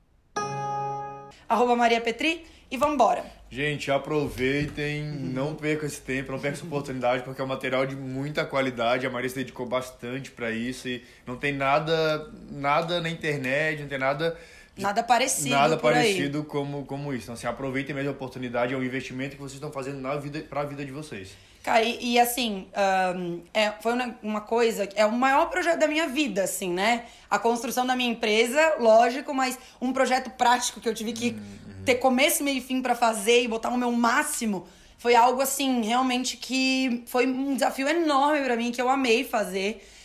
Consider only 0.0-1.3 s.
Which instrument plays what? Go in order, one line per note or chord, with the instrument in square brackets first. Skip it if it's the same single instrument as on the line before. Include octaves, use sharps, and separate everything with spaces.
[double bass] C#3 G3 [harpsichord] G#4 [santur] G#5